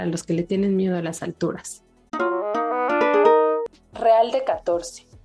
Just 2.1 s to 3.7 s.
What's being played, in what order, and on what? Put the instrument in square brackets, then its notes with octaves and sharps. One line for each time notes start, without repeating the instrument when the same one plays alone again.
[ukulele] D#4
[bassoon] F#3 [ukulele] F4
[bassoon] F#3
G#3
[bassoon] A#3 [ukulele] D#4
[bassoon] B3
[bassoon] D4 [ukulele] F4
[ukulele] B4
G#4
[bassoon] D#4 [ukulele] A#4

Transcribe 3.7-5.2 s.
Real de 14.